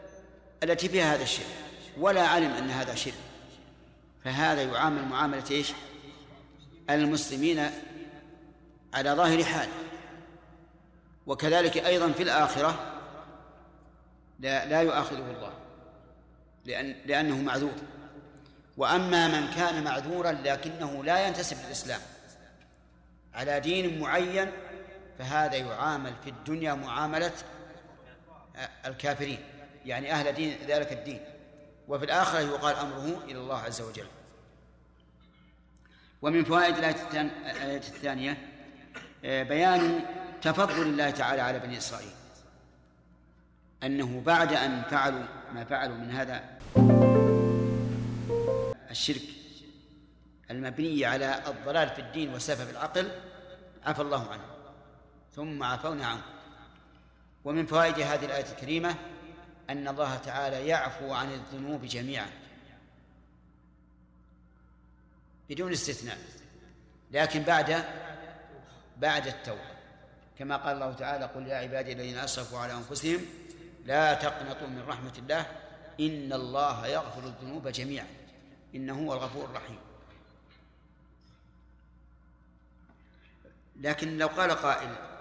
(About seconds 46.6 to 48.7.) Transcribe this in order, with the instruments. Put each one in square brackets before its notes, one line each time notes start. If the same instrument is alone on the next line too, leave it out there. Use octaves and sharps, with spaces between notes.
[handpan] A#2 G3 C4 [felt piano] C5
[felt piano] D5
C5
A4
A4
A#4
C5